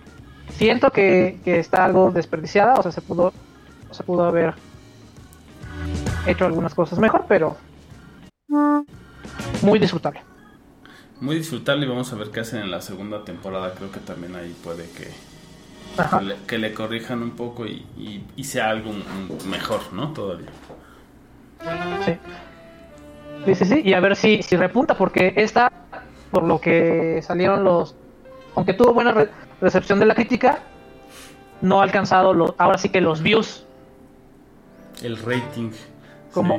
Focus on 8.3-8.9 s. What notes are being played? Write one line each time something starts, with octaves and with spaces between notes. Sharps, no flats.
D4